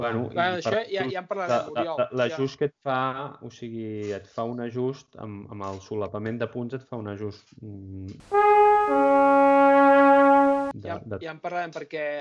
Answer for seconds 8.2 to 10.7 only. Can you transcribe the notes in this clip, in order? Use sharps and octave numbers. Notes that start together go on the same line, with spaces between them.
G#4
C#4